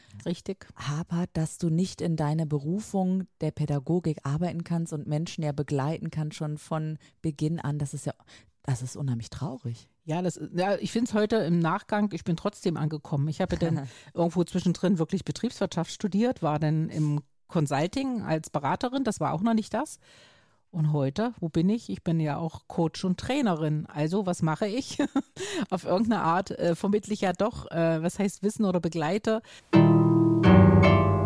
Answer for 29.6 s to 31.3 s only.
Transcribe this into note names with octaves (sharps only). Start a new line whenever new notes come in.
A#2 D#3 G3 E4 F4 A4
G#1 E2 G2 F#3 F#4 G4
D5 E5 F5 C6 D6 C#7